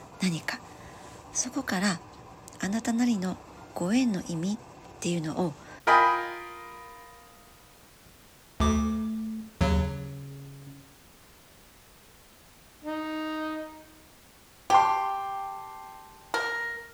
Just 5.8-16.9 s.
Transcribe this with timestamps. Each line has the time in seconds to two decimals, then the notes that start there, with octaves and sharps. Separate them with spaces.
5.87 F4 A#4 D#5 G5 G#5 B5
8.60 D2 A3 D6
9.61 D#2 C#3 F#3
12.85 D#4
14.70 G4 G5 A5 C6
16.34 A#4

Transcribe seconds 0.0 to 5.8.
何かそこからあなたなりのご縁の意味っていうのを